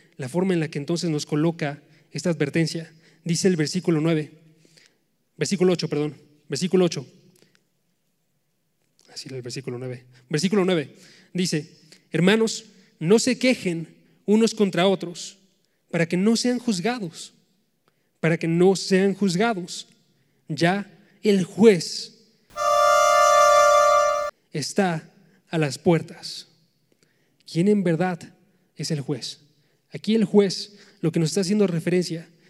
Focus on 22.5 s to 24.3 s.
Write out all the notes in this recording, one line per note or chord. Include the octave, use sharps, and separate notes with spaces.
D5 D#5 F5